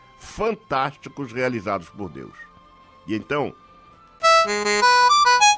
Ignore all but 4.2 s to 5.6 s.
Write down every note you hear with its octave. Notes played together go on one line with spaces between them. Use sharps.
E5
G#3
G#3
B4
D6
B4
G#5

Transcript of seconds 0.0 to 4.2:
fantásticos realizados por Deus. E então,